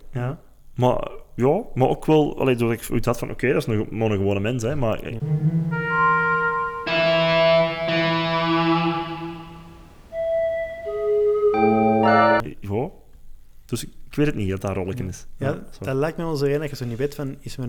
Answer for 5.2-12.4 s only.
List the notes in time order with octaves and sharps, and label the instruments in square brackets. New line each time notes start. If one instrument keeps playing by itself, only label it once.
[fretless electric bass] D3 D#3
E3
[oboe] A#4
[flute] C6
[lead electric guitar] E3 E4
E3
[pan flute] E5
G#4
[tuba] A2 [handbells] G5
[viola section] D5 [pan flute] F5 [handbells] A#5 E6 F#6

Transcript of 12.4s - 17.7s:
ja. ja. Dus ik, ik weet het niet, dat daar een rolletje is. Ja, dat lijkt me wel zo één dat je zo niet weet van, is men